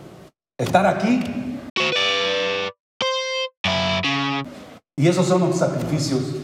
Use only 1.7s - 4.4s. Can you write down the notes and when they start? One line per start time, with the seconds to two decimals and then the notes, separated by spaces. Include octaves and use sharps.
1.77 F#4 C5
1.92 B4 D5
3.02 C5
3.65 F#2 E4
4.04 C#3